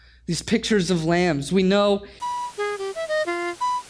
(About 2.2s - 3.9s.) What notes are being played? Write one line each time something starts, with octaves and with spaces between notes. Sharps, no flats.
B5
G#4
G4
E5
D#5
F4
B5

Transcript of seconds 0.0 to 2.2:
These pictures of lambs. We know